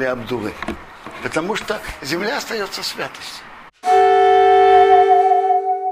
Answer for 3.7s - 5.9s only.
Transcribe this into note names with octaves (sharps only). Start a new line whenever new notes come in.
G4 A4 F#5